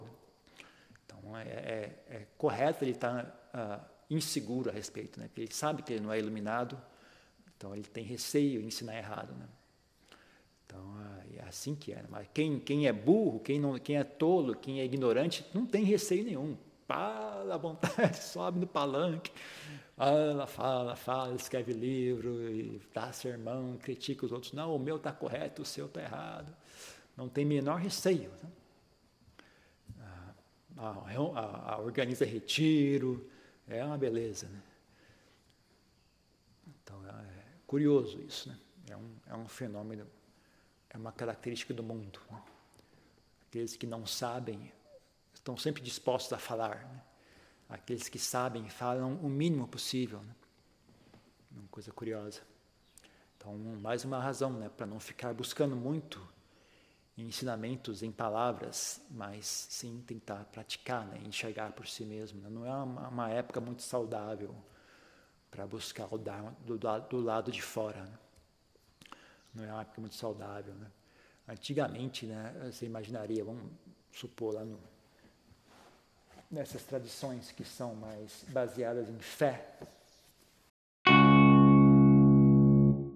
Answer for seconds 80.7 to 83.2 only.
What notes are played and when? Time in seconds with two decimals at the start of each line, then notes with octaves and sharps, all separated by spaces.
81.07 C#2 F#4